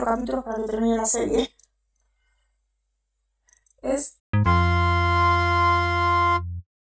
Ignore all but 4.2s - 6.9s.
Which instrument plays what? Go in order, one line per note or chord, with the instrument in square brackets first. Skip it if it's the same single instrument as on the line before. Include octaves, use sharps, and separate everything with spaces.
[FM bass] G#2
[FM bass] F2 [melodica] F4 C6